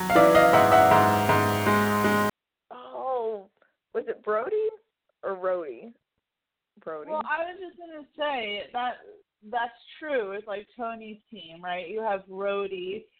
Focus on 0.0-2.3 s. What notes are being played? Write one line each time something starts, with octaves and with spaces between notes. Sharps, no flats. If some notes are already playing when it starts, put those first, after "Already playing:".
Already playing: F#3
F5
E3 D5 E5
D#5 F5
G#2 E5 F#5
E5 F#5
G#2
G#2
G#3
G#3